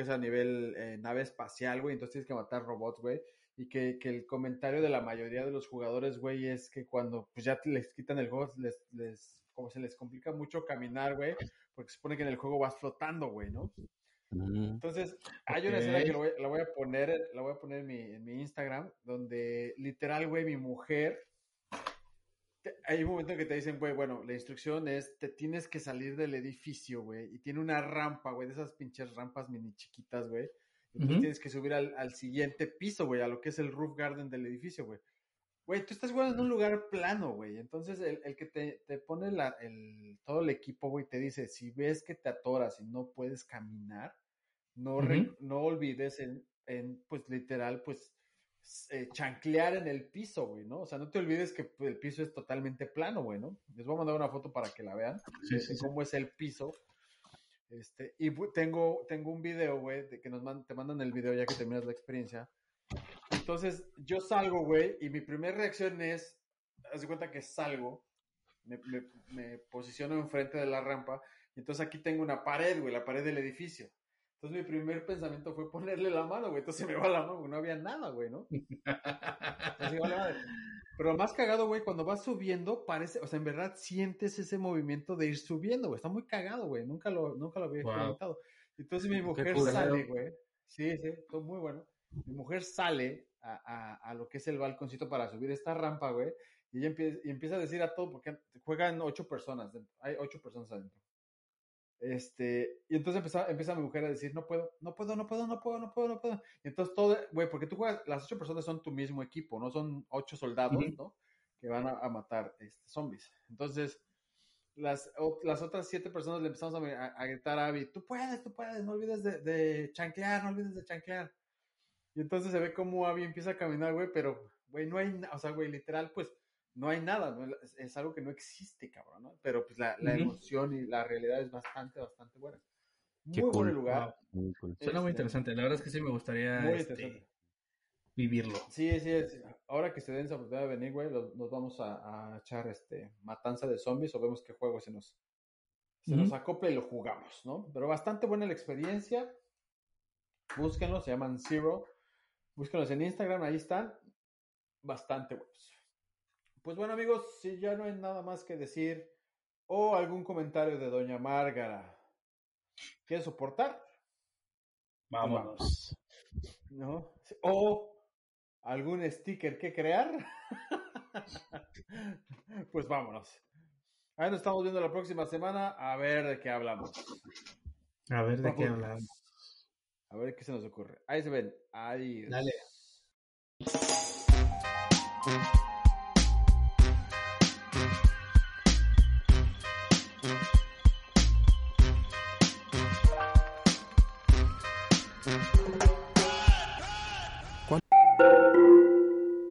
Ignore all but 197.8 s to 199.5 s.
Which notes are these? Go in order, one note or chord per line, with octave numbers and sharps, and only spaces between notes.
G5
E4 B4 C5
F4